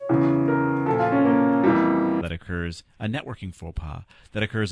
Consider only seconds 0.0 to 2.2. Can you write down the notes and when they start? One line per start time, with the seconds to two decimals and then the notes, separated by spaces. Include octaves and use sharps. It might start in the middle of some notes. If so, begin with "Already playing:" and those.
Already playing: C#5
0.09 E2 C#3 E3
0.48 A#4
0.86 A#2 F3 A4
0.99 F4
1.12 C#4
1.25 A#3
1.64 F2 E3 G3